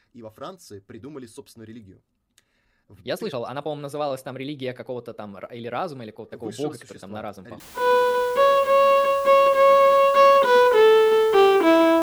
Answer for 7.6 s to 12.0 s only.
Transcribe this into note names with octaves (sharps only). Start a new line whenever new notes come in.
B4
C#5
C#5
C#5
C#5
C#5
B4
A4
G4
E4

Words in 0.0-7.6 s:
и во Франции придумали собственную религию. Я слышал, она, по-моему, называлась там религия какого-то там или разума, или какого-то такого бога, существа. который там на разум похож.